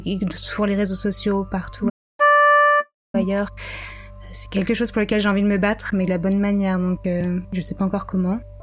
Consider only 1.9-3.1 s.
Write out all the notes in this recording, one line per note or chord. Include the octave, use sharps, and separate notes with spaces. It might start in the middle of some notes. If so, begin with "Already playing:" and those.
D5